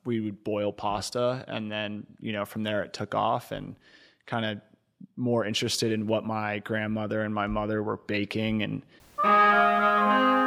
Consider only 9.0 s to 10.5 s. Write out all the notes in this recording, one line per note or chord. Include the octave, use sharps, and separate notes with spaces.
D5
G#3 D#5
F5
G#3 D#5
C5
C4
G#4